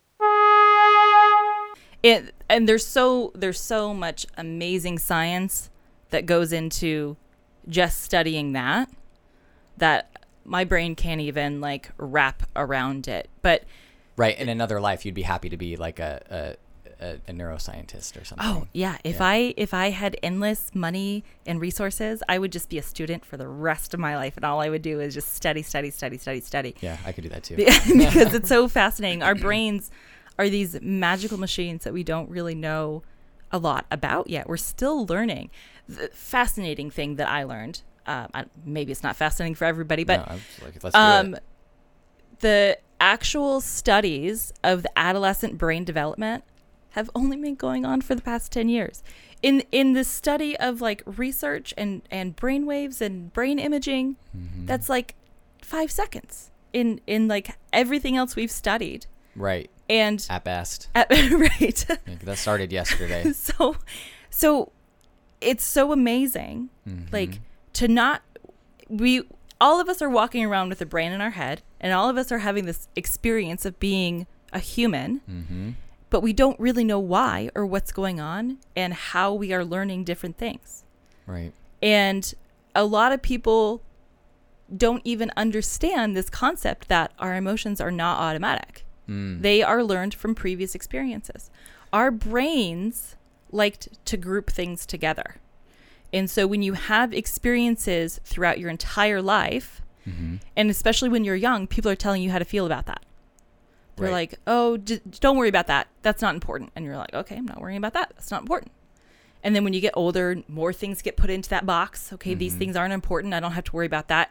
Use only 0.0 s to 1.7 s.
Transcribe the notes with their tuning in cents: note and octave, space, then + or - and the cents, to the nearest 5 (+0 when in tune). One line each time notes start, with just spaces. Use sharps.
G#4 +10